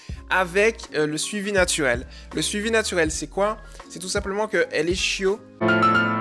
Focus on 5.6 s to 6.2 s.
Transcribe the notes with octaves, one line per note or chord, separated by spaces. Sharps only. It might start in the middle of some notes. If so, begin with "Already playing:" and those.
Already playing: A2 F3 A3
F6
E6
F6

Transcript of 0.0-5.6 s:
avec euh, le suivi naturel. Le suivi naturel, c'est quoi? C'est tout simplement qu'elle est chiot.